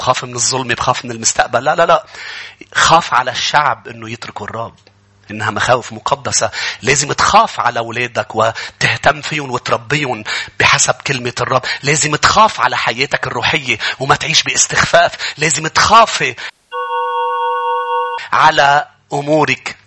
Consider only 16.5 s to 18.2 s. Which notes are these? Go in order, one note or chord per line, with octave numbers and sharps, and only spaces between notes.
B4 A#5 C#6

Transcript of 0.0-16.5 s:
خاف من الظلم بخاف من المستقبل لا لا لا خاف على الشعب إنه يتركوا الرب إنها مخاوف مقدسة. لازم تخاف على أولادك وتهتم فيهم وتربيهم بحسب كلمة الرب. لازم تخاف على حياتك الروحية وما تعيش باستخفاف. لازم تخافي